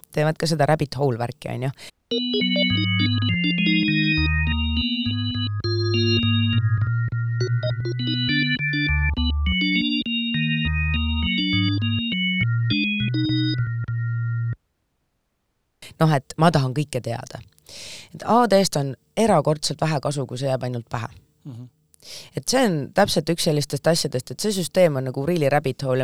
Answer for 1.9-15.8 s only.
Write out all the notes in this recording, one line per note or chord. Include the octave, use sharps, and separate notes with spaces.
B3 A#4
G#4
F#3
D5
G#2
D#4
B3 D4
B3
F3
D4
G#3
D#4
D#3
D#2
A#3
B3
G#2
G#2
G#2 F4
A#3
G#2
A#2
A#2
A#2
B2 F#4
D#5
B2
F4
B3
D#4
D3 D4
D3
D4
D2
D2 B3
F#3
D4
A#3
A#3
D#3
D#2
A#3
F#3
D4
G#2
A#3
F#3
A#2
G#3 D4
B2
D#4
B2
A#2
A#2